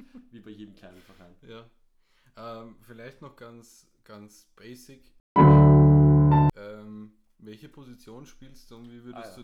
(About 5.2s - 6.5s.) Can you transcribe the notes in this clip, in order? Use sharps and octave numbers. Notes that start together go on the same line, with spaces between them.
D2 D3 F#3 B5
A5